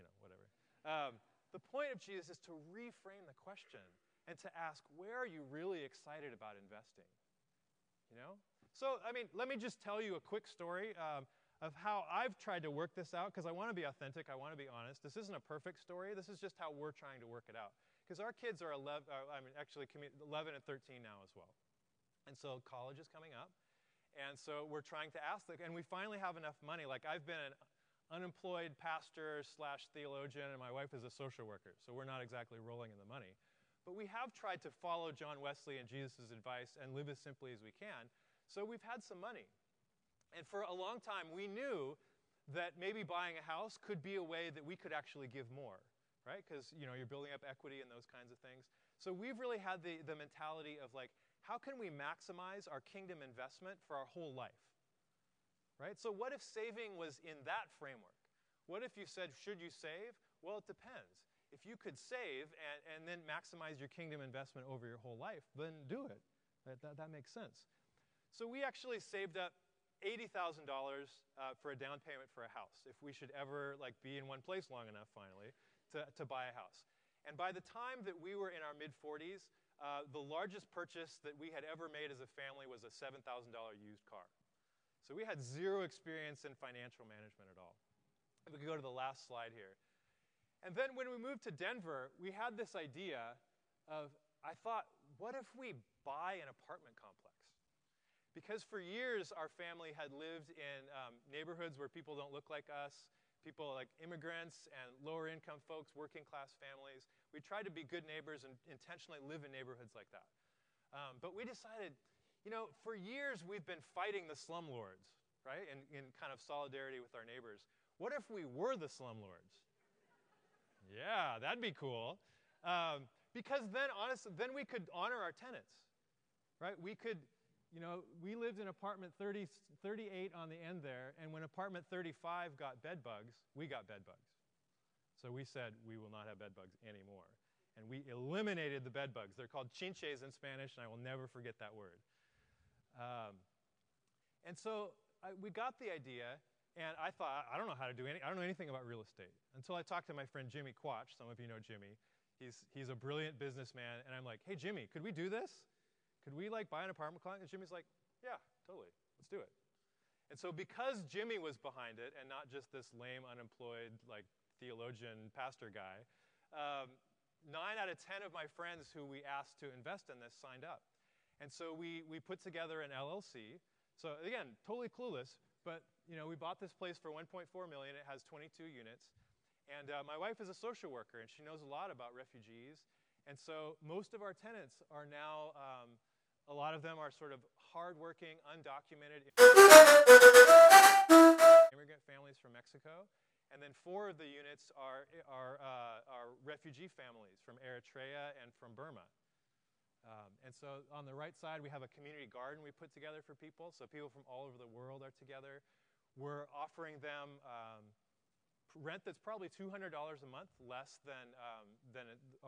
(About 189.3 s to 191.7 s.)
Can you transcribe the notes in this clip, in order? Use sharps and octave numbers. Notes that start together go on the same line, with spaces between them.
B4
G4
D#5
D5
B4
B4
B4
E5
G5
G5
E4
E5